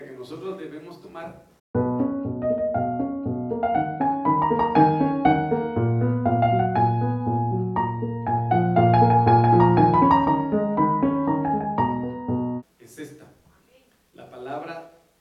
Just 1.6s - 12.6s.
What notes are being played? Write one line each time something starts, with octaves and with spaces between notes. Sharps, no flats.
B2 B4
C#4
B2
D#5
A#3
D#5
B2 F5
C#4
B2
A#3
F5
D#3 F#5
C#4 G#5
D#3 B5
A#5
A#3
A#5
D#3 G#5
C#4
D#3 F#5
A#3
A#2
B3
A#2 F5
F5
F#3
F#5
A#2 G#5
B3
A#2
F#3
A#2 A#5
A#3
A#2 G#5
F3 F#5
A#2 F5
G#5
A#3
G#5
A#2 G#5
G#5
F3
A#5
D#3 G#5
B5
C#4
A#5
D#3 A#5
G#3
D#3 B5
C#4
D#3 A#5
G#5
G#3
G#5
B2 A#5
B3
B2